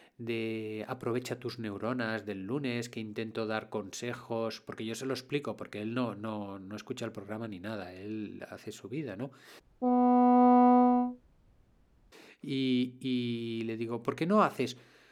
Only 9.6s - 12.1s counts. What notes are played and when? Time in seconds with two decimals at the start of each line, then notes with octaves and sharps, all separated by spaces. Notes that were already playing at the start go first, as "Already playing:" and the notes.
9.84 B3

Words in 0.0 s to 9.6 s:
de, aprovecha tus neuronas del lunes, que intento dar consejos, porque yo se lo explico, porque él no, no, no escucha el programa ni nada, él hace su vida, ¿no?